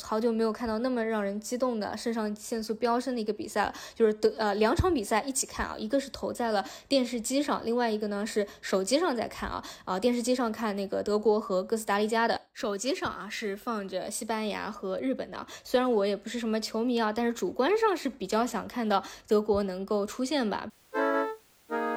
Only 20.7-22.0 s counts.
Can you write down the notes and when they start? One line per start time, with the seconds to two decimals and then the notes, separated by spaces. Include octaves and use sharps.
20.94 C#4 E4 A4 C5
21.13 A4
21.71 A#3 D#4 G#4 A#4